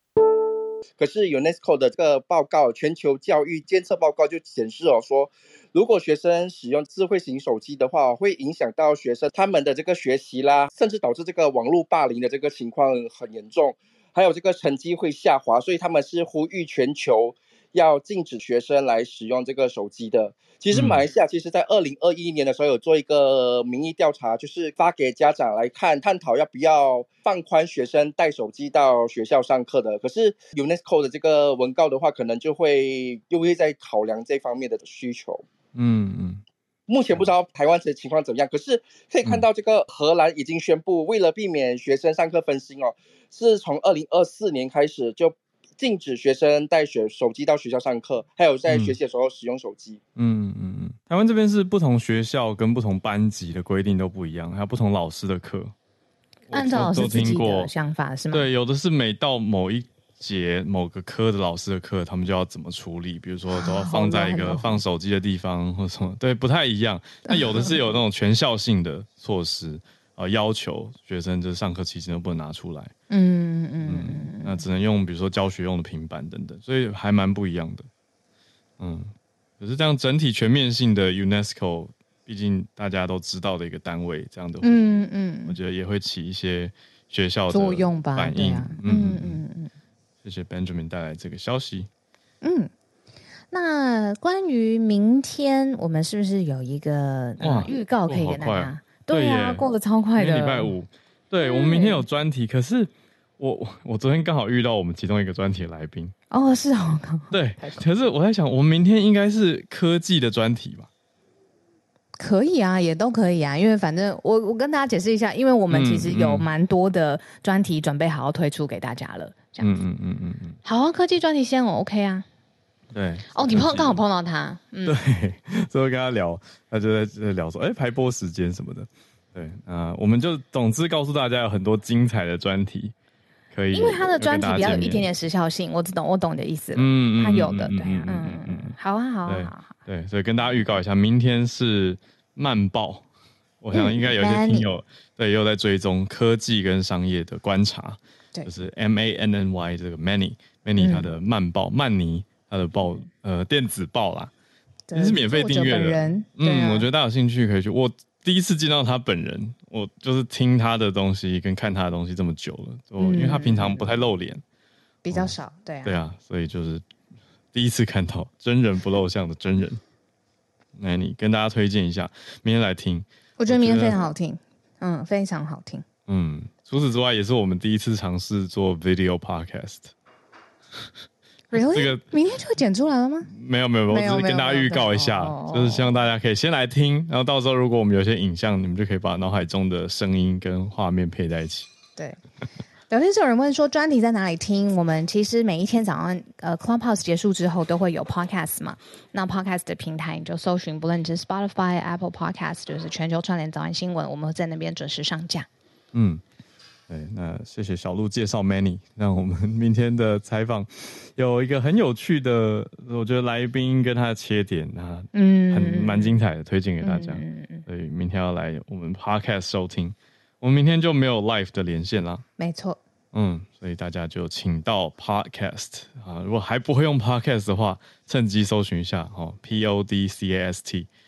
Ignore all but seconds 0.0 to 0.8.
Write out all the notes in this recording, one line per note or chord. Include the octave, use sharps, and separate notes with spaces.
A4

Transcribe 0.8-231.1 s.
可是 UNESCO 的这个报告，全球教育监测报告就显示哦说。如果学生使用智慧型手机的话，会影响到学生他们的这个学习啦，甚至导致这个网络霸凌的这个情况很严重，还有这个成绩会下滑，所以他们是呼吁全球要禁止学生来使用这个手机的。其实马来西亚其实在二零二一年的时候有做一个民意调查，就是发给家长来看，探讨要不要放宽学生带手机到学校上课的。可是 UNESCO 的这个文告的话，可能就会又会在考量这方面的需求。嗯嗯，目前不知道台湾的情况怎么样，可是可以看到这个荷兰已经宣布，为了避免学生上课分心哦，是从二零二四年开始就禁止学生带学手机到学校上课，还有在学习的时候使用手机。嗯嗯嗯，台湾这边是不同学校跟不同班级的规定都不一样，还有不同老师的课，按照老师自己的想法是吗？对，有的是每到某一。节某个科的老师的课，他们就要怎么处理？比如说，都要放在一个放手机的地方，或者什么，对，不太一样。那有的是有那种全校性的措施啊、呃，要求学生就是上课期间都不能拿出来。嗯嗯嗯，那只能用比如说教学用的平板等等，所以还蛮不一样的。嗯，可是这样整体全面性的 UNESCO，毕竟大家都知道的一个单位，这样的，嗯嗯，我觉得也会起一些学校的作用吧，反应。嗯嗯嗯嗯。谢谢 Benjamin 带来这个消息。嗯，那关于明天，我们是不是有一个哇预告可以给大家？对呀，过得超快的。礼拜五，对，我们明天有专题。可是我我昨天刚好遇到我们其中一个专题的来宾。哦，是哦，对。可是我在想，我们明天应该是科技的专题吧？可以啊，也都可以啊，因为反正我我跟大家解释一下，因为我们其实有蛮多的专题准备好要推出给大家了，这样子。嗯嗯嗯嗯好啊，科技专题先我 OK 啊。对。哦，你碰刚好碰到他。嗯、对，所以跟他聊，他就在在聊说，哎，排播时间什么的。对啊、呃，我们就总之告诉大家有很多精彩的专题可以，因为他的专题比较有一点点时效性，我只懂我懂你的意思了。嗯嗯，他有的，对嗯嗯嗯，好啊好啊好啊。对，所以跟大家预告一下，明天是慢报，我想应该有些听友、嗯、对也有在追踪科技跟商业的观察，对就是 M A N N Y 这个 Manny Manny 他的慢报，曼尼他的报呃电子报啦，也是免费订阅的。啊、嗯，我觉得大家有兴趣可以去。我第一次见到他本人，我就是听他的东西跟看他的东西这么久了，嗯、因为他平常不太露脸，比较少，对啊，对啊，所以就是。第一次看到真人不露相的真人，那你跟大家推荐一下，明天来听。我觉得明天非常好听，嗯，非常好听。嗯，除此之外，也是我们第一次尝试做 video podcast。Really？这个明天就会剪出来了吗？没有没有，没有，我只是跟大家预告一下，就是希望大家可以先来听，然后到时候如果我们有些影像，你们就可以把脑海中的声音跟画面配在一起。对。聊天室有人问说，专题在哪里听？我们其实每一天早上，呃，Clubhouse 结束之后都会有 Podcast 嘛。那 Podcast 的平台你就搜寻，不论你是 Spotify、Apple Podcast，就是全球串联早安新闻，我们会在那边准时上架。嗯，对，那谢谢小鹿介绍 Manny，让我们明天的采访 有一个很有趣的，我觉得来宾跟他的切点啊，嗯，很蛮精彩的，推荐给大家。嗯，所以明天要来我们 Podcast 收听。我们明天就没有 live 的连线啦。没错。嗯，所以大家就请到 Podcast 啊，如果还不会用 Podcast 的话，趁机搜寻一下哦，P O D C A S T